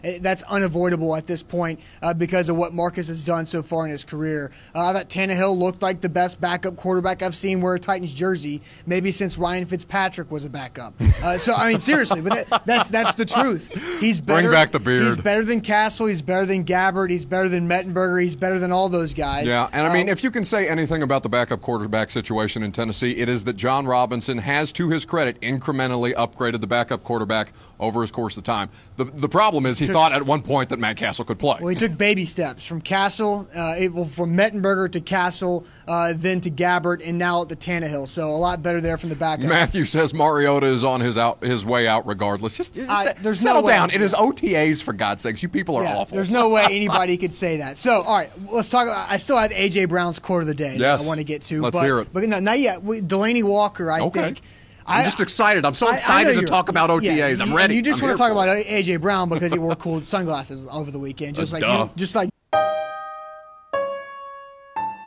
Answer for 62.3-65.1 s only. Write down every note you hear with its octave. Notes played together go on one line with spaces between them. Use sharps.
D#5 G5
C#5
A5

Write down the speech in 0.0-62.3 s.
That's unavoidable at this point uh, because of what Marcus has done so far in his career. Uh, I thought Tannehill looked like the best backup quarterback I've seen wear a Titans jersey, maybe since Ryan Fitzpatrick was a backup. Uh, so I mean, seriously, but that, that's that's the truth. He's better, Bring back the beard. He's better than Cassel. He's better than Gabbert. He's better than Mettenberger. He's better than all those guys. Yeah, and I mean, Um, if you can say anything about the backup quarterback situation in Tennessee, it is that Jon Robinson has, to his credit, incrementally upgraded the backup quarterback over his course of time. The the problem is he thought at one point that Matt Cassel could play. Well, he took baby steps from Cassel, uh, it- well, from Mettenberger to Cassel, uh, then to Gabbert, and now to Tannehill. So a lot better there from the backup. Matthew says Mariota is on his out his way out regardless. Just, just I- there's no settle way. down. It is OTAs for God's sakes. You people are Yeah, awful. There's no way anybody could say that. So, all right, let's talk. About, I still have AJ Brown's quote of the day. Yes. I want to get to. Let's but, hear it. But no, not yet. Delanie Walker, I Okay. think. I'm I- just excited. I'm so I- I excited to talk about OTAs. yeah, I'm ready. You just I'm want to talk about. AJ Brown because he wore cool sunglasses over the weekend, just like you, just like